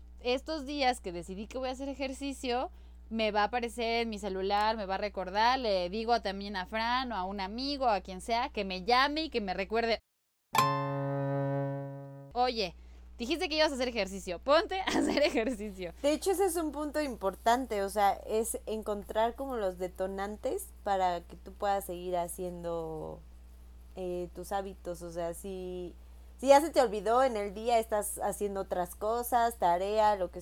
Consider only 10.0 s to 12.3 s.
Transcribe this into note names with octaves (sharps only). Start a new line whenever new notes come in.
C#3 A5 C6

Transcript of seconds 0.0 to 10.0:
estos días que decidí que voy a hacer ejercicio, me va a aparecer en mi celular, me va a recordar, le digo también a Fran o a un amigo, a quien sea, que me llame y que me recuerde,